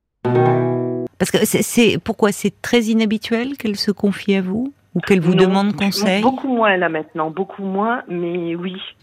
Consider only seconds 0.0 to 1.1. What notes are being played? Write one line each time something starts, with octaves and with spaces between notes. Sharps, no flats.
B2
D#3
E3